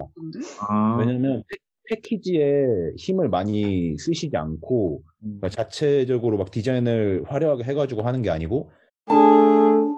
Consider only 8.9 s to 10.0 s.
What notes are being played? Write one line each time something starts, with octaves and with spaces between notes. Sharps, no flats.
A3 C#4 D4 G#4 A5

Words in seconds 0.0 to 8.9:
같은데? 아, 왜냐면 패- 패키지에 힘을 많이 쓰시지 않고 음, 그러니까 자체적으로 막 디자인을 화려하게 해가지고 하는 게 아니고